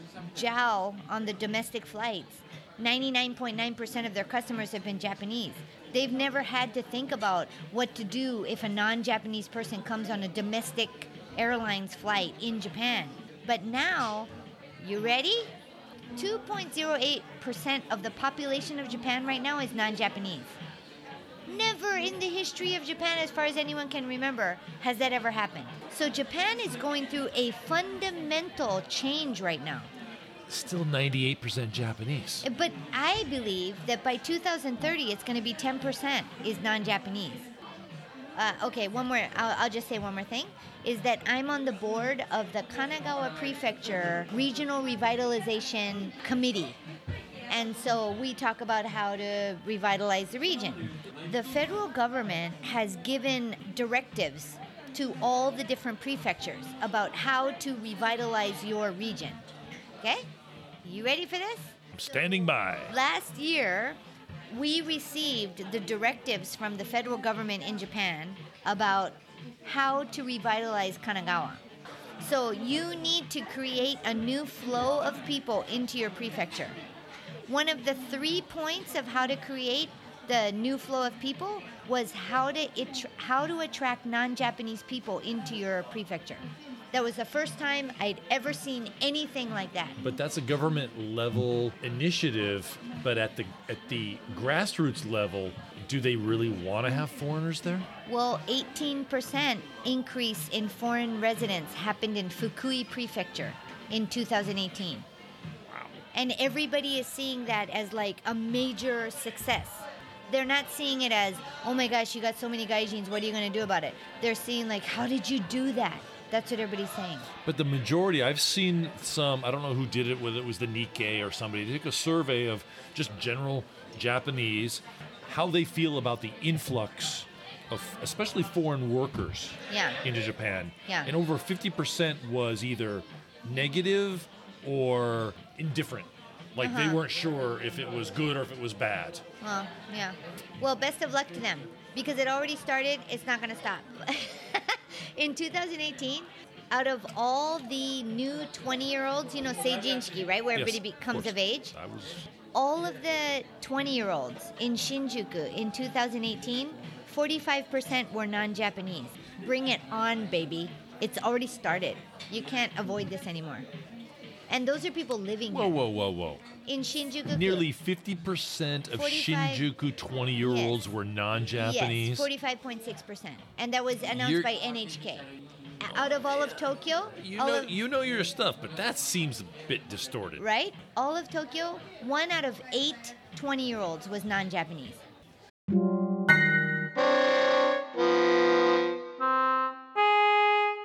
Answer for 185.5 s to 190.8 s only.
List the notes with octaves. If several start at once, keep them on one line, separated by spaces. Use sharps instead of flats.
F#3 G3 F4
D#3 F#6 A#6 C7
C4 D4 C#5
F3 B3
C4
G#4